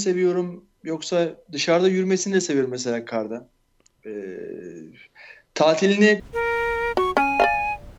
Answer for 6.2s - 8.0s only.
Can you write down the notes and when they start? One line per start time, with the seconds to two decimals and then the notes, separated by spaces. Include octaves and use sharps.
6.34 A#4
6.97 F#4 C#6
7.17 C#4 G#5
7.40 D5 D#5 F5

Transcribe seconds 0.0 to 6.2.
seviyorum yoksa dışarıda yürümesini de seviyorum mesela karda. Ee, tatilini